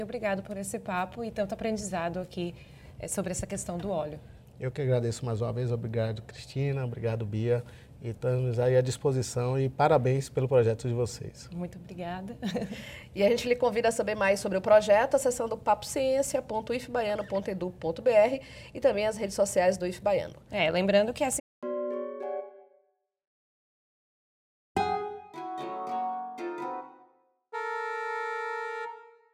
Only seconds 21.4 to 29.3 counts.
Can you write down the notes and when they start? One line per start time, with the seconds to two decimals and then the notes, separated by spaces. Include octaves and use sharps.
21.63 B3 F#4 C5 D5 C6
21.91 G#4 C#5 C#6
22.20 G4 C#5 D5 F#5 G#5
24.77 G#4 F#5 G5
25.34 E4 F#4 G#5
25.58 F#3 A3 C#4 D#5
25.87 A#3 F#4 C#5
26.38 D#4 F4 A4 C5
26.58 C4 F#4 B4
27.53 A4 A#4